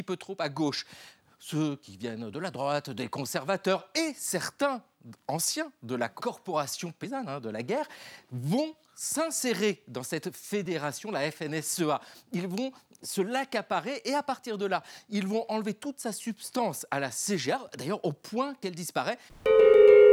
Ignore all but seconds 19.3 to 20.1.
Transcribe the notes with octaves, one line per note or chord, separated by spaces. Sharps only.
A4 C5
G#4 B4
G#4
G#4 B4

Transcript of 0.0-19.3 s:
peu trop à gauche, ceux qui viennent de la droite, des conservateurs et certains anciens de la corporation paysanne hein, de la guerre vont s'insérer dans cette fédération, la FNSEA. Ils vont se l'accaparer et à partir de là, ils vont enlever toute sa substance à la CGA, d'ailleurs au point qu'elle disparaît.